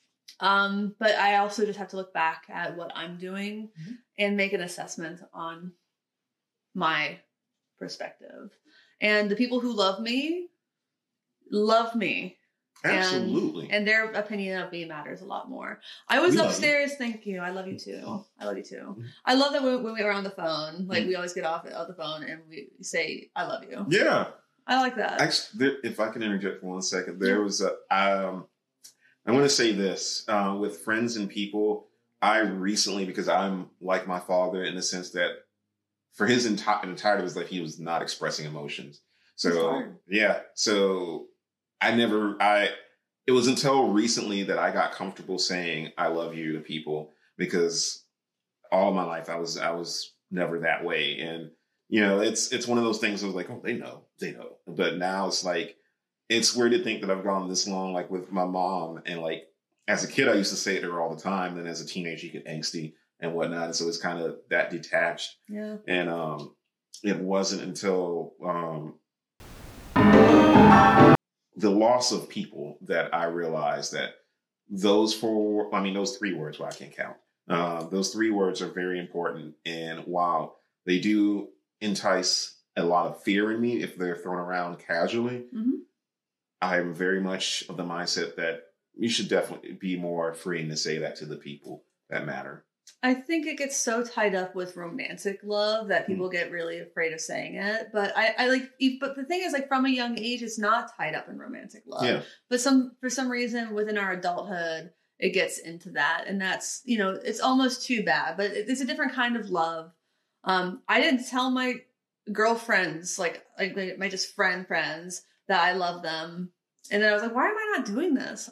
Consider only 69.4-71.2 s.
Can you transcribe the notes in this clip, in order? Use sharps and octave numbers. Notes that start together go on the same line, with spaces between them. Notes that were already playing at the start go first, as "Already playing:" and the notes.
A1 G#2
A3 D4 G4 C5 D5
A#3 D#4
E2 G#2 G#3 A4 G#5 A5
G5 B5 C#6 E6 G6 A6
A#2 D3 D#3 G3 B3 E4